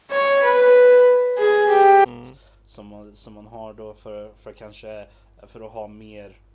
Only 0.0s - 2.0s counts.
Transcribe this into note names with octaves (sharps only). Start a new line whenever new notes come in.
C#5
B4
G#4
G4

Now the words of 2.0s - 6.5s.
Mm. som, man, som man har då för, för kanske för att ha mer